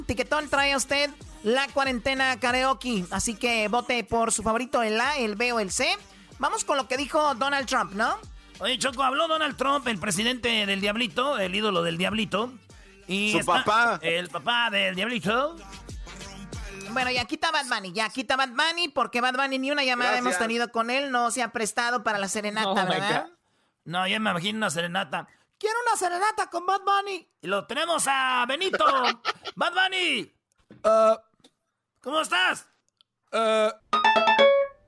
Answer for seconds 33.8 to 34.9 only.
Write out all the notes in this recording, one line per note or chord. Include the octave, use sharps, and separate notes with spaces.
D#6
A5
E5
A5
C#5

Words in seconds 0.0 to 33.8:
Tiquetón trae a usted la cuarentena karaoke. Así que vote por su favorito, el A, el B o el C. Vamos con lo que dijo Donald Trump, ¿no? Oye, Choco, habló Donald Trump, el presidente del Diablito, el ídolo del Diablito. Y Su papá. El papá del Diablito. Bueno, ya quita Bad Bunny, ya quita Bad Bunny, porque Bad Bunny ni una llamada Gracias. hemos tenido con él, no se ha prestado para la serenata, Oh, ¿verdad? No, ya me imagino una serenata. Quiero una serenata con Bad Bunny. Y lo tenemos a Benito. Bad Bunny. ¿Cómo estás?